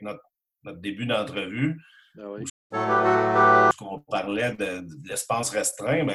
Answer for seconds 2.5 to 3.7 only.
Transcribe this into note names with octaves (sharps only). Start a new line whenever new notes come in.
A2 F#3 A3 A4 C#5
G4 B4
F#4 A4
G4 B4